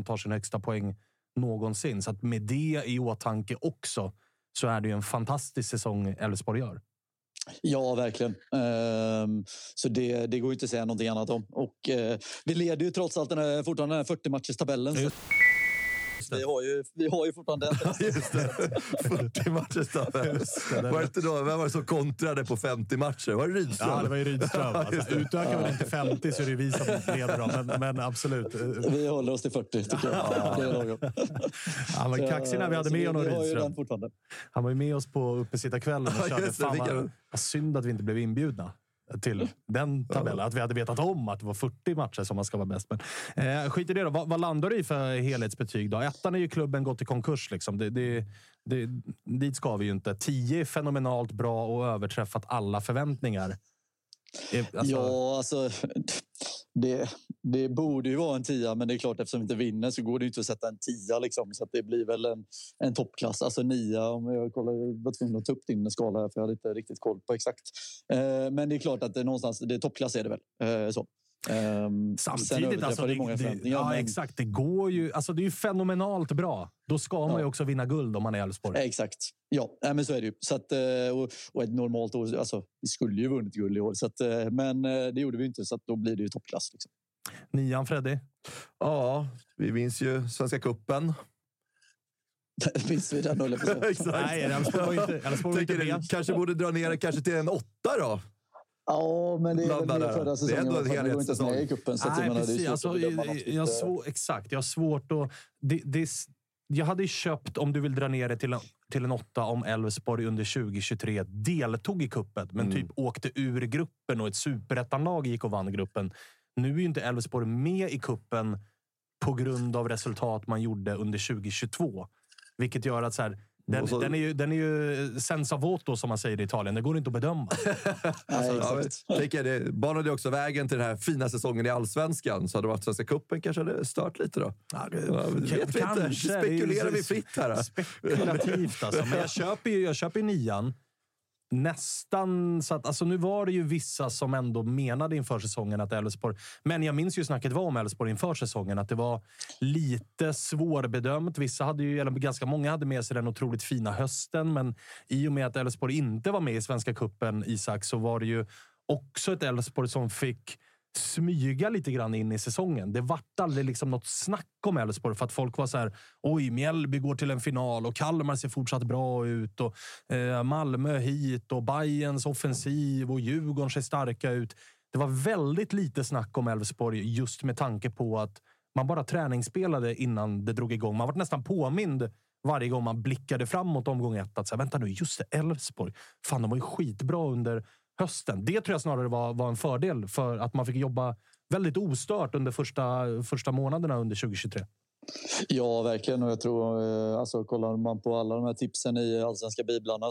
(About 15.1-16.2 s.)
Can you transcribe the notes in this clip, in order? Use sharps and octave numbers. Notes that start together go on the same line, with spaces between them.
C#7
B6